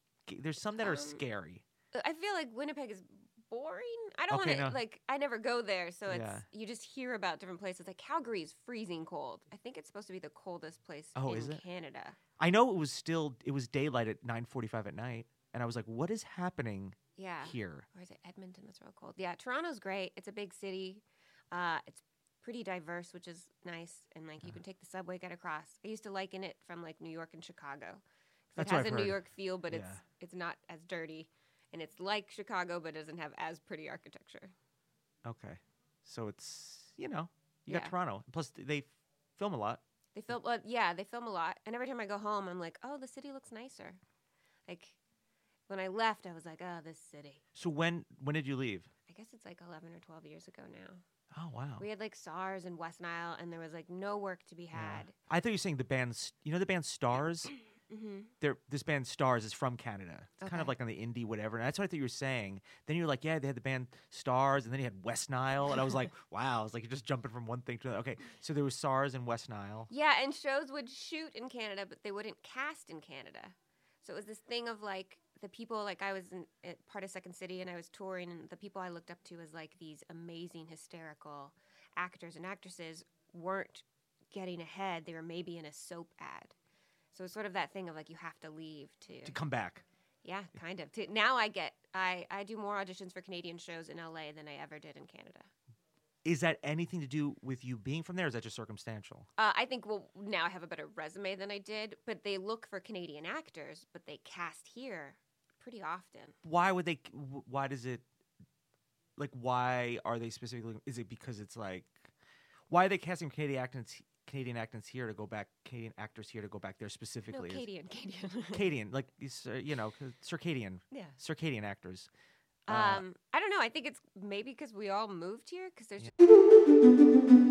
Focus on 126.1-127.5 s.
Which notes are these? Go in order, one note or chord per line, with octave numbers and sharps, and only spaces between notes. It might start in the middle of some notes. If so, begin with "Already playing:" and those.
F4
A4
G4
A4
D4
B3
D4
C4
B3